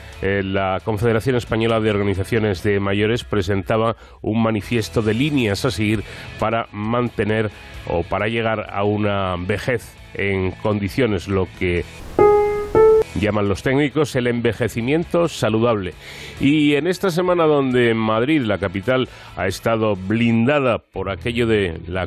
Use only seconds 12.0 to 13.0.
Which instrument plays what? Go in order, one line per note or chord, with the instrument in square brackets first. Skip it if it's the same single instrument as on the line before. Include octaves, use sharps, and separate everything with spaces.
[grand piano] G#4
A4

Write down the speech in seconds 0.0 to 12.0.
eh, la Confederación Española de Organizaciones de Mayores presentaba un manifiesto de líneas a seguir para mantener o para llegar a una vejez en condiciones, lo que